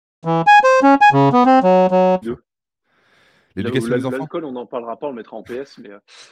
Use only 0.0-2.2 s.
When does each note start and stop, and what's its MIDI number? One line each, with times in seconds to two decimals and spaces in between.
0.25 0.42 52
0.47 0.59 80
0.64 0.80 72
0.83 0.95 61
1.01 1.09 80
1.13 1.29 49
1.32 1.44 59
1.46 1.59 60
1.63 1.87 54
1.91 2.15 54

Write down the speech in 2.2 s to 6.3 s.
deux. L'éducation des enfants? L'alcool, on n'en parlera pas, on le mettra en PS, mais, euh,